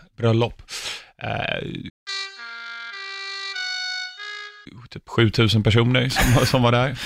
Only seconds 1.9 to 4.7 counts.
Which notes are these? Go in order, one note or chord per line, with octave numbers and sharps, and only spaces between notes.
G4
A#3
G4
F#5
G#4